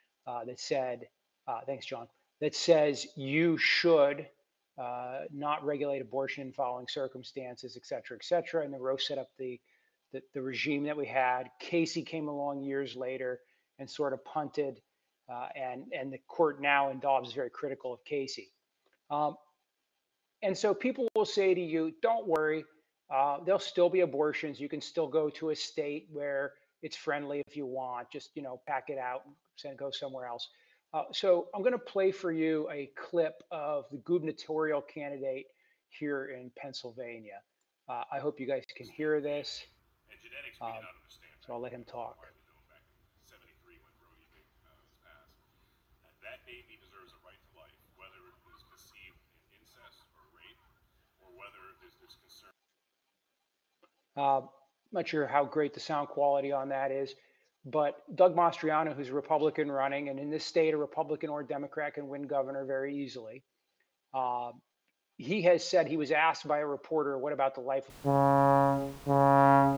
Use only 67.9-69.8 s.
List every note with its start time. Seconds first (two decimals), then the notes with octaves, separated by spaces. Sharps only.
68.06 C#3
69.08 C#3